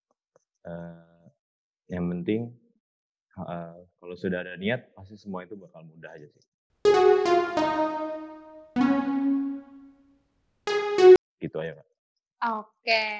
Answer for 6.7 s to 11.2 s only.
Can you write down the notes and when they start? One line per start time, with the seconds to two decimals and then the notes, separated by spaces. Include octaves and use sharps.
6.85 G#4
6.94 F#4
7.25 F4
7.57 D#4
8.76 B3
8.81 C#4
10.67 G#4
10.98 F#4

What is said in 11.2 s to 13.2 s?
Gitu aja, Kak. Oke,